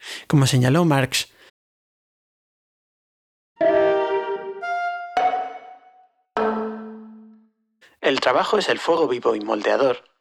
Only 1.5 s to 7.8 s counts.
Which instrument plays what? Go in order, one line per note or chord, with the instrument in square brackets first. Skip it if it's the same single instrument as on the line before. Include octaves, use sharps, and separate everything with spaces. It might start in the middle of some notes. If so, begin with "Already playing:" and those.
[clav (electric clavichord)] E4 [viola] G4 A#4 [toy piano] D#5
[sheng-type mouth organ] F5
[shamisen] F#5
A3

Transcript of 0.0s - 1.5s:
Como señaló Marx,